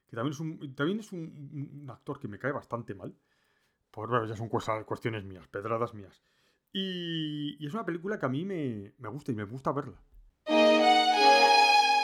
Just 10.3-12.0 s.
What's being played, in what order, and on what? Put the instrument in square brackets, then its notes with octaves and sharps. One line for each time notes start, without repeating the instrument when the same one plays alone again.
[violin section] A#3 D#4 G#4 D#5
F#5
A#3 C#4 G#4 G#5